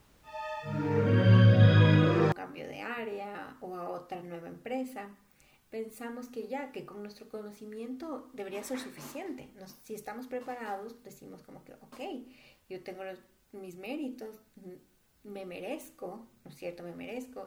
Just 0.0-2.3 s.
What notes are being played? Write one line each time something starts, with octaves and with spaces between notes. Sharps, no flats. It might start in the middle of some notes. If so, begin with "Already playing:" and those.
D#5 A5
G#2 D3 A#4
A2 F#3 B3 C#5 G6
G#2 D#3 D#4 B4 D#6 G#6
E4 F4 G4 A#4 D5 E5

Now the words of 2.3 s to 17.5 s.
cambio de área o a otra nueva empresa, pensamos que ya, que con nuestro conocimiento debería ser suficiente. si estamos preparados, decimos como que, ok, yo tengo mis méritos, me merezco, ¿no es cierto? Me merezco